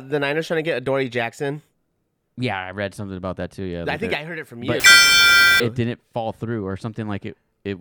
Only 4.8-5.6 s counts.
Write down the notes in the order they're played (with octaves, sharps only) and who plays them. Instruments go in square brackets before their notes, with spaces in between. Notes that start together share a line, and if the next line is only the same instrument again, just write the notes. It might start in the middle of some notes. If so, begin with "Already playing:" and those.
[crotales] F6 G6 B6 D7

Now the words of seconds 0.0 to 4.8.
the Niners trying to get Dory Jackson? yeah, I read something about that too. Yeah, I think I heard it from you, but